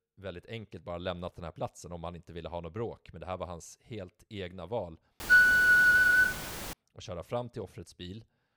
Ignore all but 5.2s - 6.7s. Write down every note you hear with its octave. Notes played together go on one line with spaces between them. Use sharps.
F#6